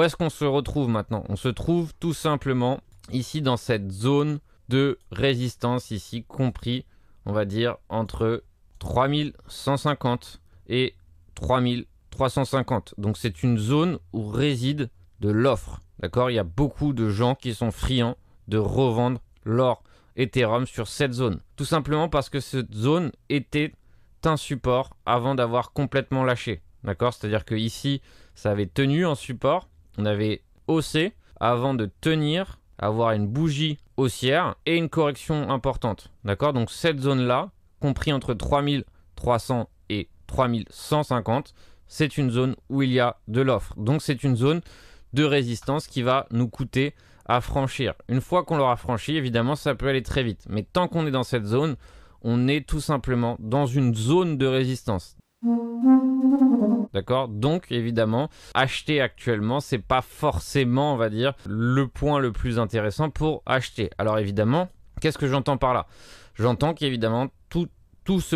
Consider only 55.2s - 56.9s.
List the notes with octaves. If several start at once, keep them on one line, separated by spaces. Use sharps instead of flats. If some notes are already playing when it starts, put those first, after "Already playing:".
A#3
C4
C4
C#4
C4
A#3
G#3
A#3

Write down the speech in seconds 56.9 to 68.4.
d'accord? Donc évidemment, acheter actuellement, c'est pas forcément, on va dire, le point le plus intéressant pour acheter. Alors évidemment, qu'est-ce que j'entends par là? J'entends qu'évidemment tout ce